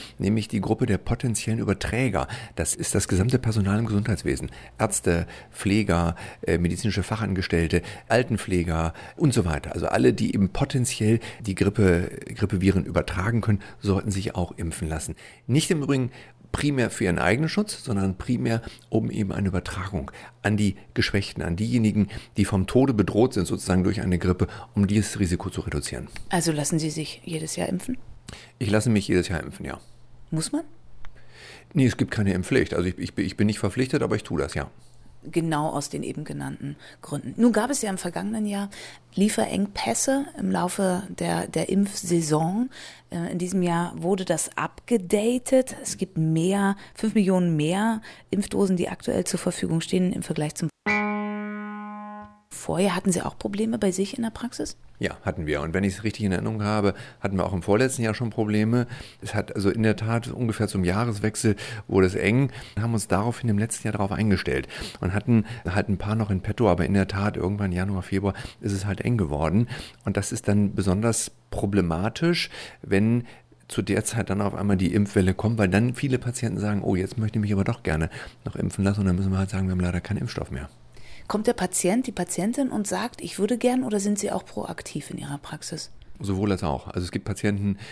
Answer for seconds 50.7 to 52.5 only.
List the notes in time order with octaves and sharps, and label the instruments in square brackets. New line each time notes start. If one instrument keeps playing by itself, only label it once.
[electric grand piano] G#3 B6 C#7 D7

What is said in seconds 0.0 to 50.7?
nämlich die Gruppe der potenziellen Überträger. Das ist das gesamte Personal im Gesundheitswesen. Ärzte, Pfleger, äh, medizinische Fachangestellte, Altenpfleger und so weiter. Also alle, die eben potenziell die Grippe, Grippeviren übertragen können, sollten sich auch impfen lassen. Nicht im Übrigen primär für ihren eigenen Schutz, sondern primär um eben eine Übertragung an die Geschwächten, an diejenigen, die vom Tode bedroht sind, sozusagen durch eine Grippe, um dieses Risiko zu reduzieren. Also lassen Sie sich jedes Jahr impfen? Ich lasse mich jedes Jahr impfen, ja. Muss man? Nee, es gibt keine Impfpflicht. Also ich, ich, ich bin nicht verpflichtet, aber ich tue das, ja genau aus den eben genannten Gründen. Nun gab es ja im vergangenen Jahr Lieferengpässe im Laufe der, der Impfsaison. Äh, in diesem Jahr wurde das abgedatet. Es gibt mehr, fünf Millionen mehr Impfdosen, die aktuell zur Verfügung stehen im Vergleich zum